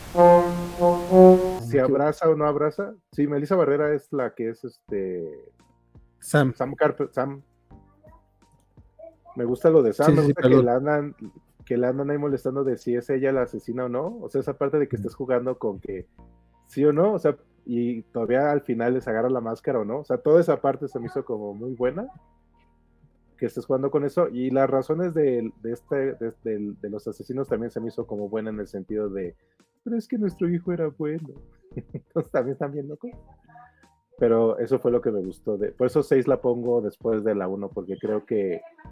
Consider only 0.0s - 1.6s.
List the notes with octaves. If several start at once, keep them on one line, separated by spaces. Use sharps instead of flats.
F3
F3
F#3